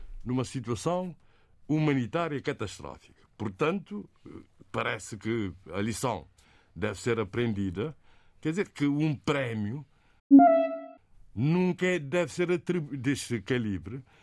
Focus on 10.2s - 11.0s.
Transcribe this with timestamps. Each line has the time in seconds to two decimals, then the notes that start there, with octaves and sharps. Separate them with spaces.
10.31 C#4
10.39 F5
10.47 E5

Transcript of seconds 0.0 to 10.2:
numa situação humanitária catastrófica. Portanto, parece que a lição deve ser aprendida. Quer dizer que um prémio